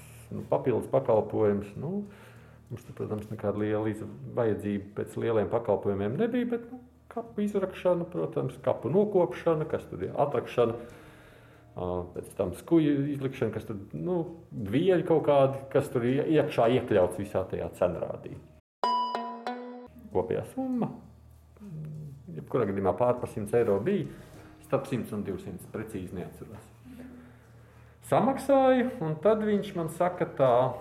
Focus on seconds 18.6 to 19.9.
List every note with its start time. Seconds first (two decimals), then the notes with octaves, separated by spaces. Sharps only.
18.84 A#3 B5
19.15 A#3
19.47 B3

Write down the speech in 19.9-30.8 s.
Kopējā summa, jebkurā gadījumā pār par 100 eiro bija, starp 100 un 200 precīzi neatceros. Samaksāju, un tad viņš man saka tā,